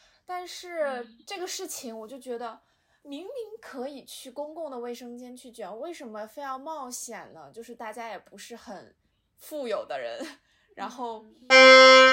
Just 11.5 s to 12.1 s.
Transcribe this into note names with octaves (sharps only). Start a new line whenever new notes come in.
C4